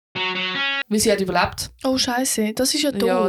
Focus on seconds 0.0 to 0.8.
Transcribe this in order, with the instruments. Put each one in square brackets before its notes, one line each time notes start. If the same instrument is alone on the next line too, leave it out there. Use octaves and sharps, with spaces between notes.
[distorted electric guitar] F#3
F#3
C#4